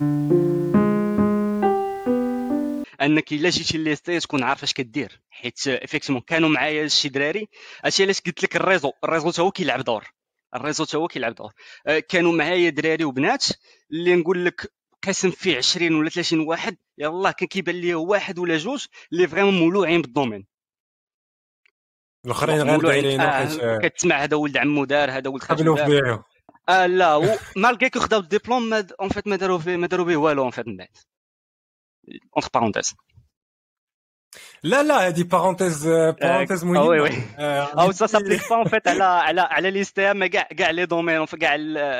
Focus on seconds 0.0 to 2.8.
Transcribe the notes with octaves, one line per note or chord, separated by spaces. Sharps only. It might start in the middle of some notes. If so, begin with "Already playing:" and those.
Already playing: D3
F3
G#3
G#3
G4
B3
D4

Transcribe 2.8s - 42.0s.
أنك إلا جيتي l'EST تكون عارف اش كدير. حيت effectivement كانوا معايا شي دراري هادشي علاش قلت لك ال réseau ال réseau هو كيلعب دور. ال réseau هو كيلعب دور. أه، كانوا معايا دراري وبنات اللي نقول لك قسم فيه 20 ولا 30 واحد. يلاه كان كيبان لي واحد ولا جوج اللي vraiment مولوعين بال domaine. الأخرين غير دايرين آه كتسمع هذا ولد عمو دار هذا ولد خالو آه لا مالكي كو خداو الدبلوم اون فيت ما داروا ما داروا به والو اون فيت من بعد اونتر بارونتيز لا لا هذه بارونتيز بارونتيز مهمه وي وي أو سا سابليك با اون فيت على على على ليستيام كاع كاع لي دومين كاع